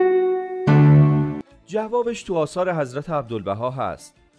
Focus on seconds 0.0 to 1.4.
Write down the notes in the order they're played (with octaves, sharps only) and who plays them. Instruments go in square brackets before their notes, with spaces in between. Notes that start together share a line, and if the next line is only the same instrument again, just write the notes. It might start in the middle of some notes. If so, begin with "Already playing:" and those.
Already playing: [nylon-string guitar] F#4
[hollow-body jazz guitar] D3 A3 D4 A4 E5